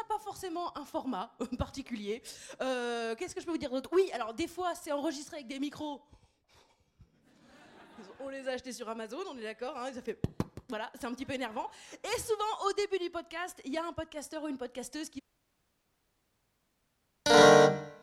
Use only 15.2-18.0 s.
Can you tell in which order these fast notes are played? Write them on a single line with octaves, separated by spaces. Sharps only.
D4 A#3 D3 G3 D#3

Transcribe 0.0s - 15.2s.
pas forcément un format particulier. Euh, Qu'est-ce que je peux vous dire d'autre? Oui, alors des fois, c'est enregistré avec des micros. On les a achetés sur Amazon, on est d'accord, hein, ça fait... Voilà, c'est un petit peu énervant. Et souvent, au début du podcast, il y a un podcasteur ou une podcasteuse qui